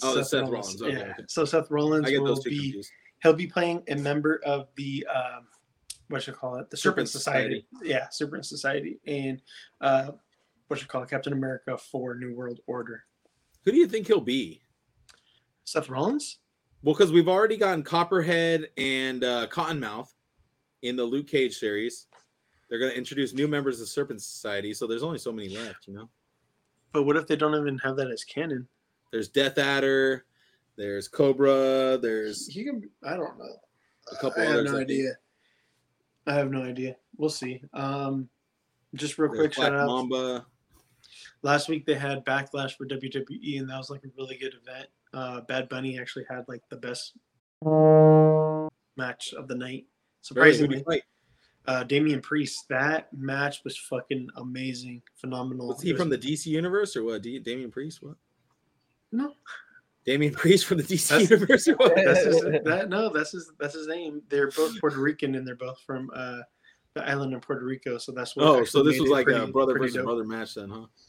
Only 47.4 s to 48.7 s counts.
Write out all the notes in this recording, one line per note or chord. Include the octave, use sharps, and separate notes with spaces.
D#3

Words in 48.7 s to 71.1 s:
match of the night. Surprisingly, uh, Damian Priest. That match was fucking amazing, phenomenal. Was he It from the DC universe or what? D- Damian Priest? What? No, Damian Priest from the DC That's- universe? That's his, that. No, that's his. That's his name. They're both Puerto Rican, and they're both from uh, the island of Puerto Rico. So that's what. Oh, so this was it like a brother versus dope. brother match then, huh?